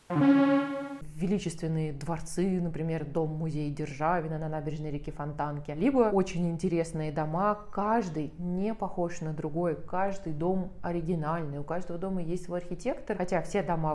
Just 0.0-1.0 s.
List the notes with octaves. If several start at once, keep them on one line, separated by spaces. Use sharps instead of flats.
F3
D3
C#4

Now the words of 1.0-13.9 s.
величественные дворцы, например, дом-музей Державина на набережной реки Фонтанки, либо очень интересные дома, каждый не похож на другой, каждый дом оригинальный, у каждого дома есть свой архитектор, хотя все дома